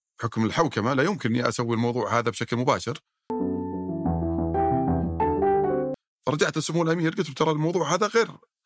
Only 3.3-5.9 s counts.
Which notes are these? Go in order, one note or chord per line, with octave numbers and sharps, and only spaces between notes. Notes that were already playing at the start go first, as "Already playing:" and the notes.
Already playing: B3 A4 A5
F#2
F#2
F#2
E3
E2
E3
E2
E3 G4 G5
C3
E2
E2
D2 A4 A5
G3
G4 G5
D3
F#4 F#5
C4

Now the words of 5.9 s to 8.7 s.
فرجعت لسمو الأمير قلت له ترى الموضوع هذا غير